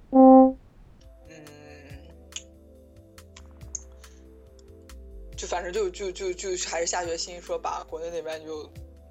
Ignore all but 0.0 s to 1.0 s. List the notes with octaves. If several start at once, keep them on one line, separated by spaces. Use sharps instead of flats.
C4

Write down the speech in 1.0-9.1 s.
嗯。就反正就就就就还是下决心说把国内那边就